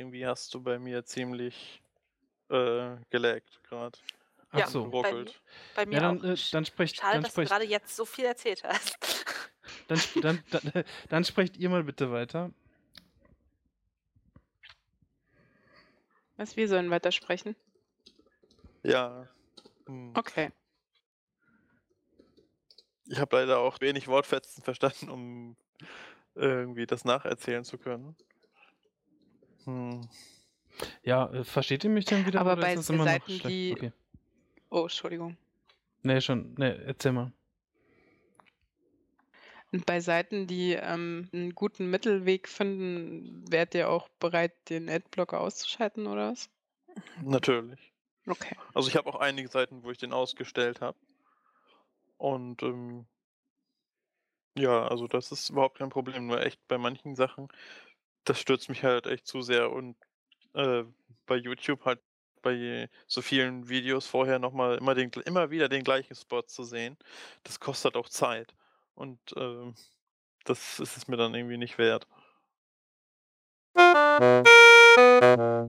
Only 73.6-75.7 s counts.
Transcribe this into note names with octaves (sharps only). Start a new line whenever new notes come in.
F4
D4
B2
A#4
B3
B2
A#2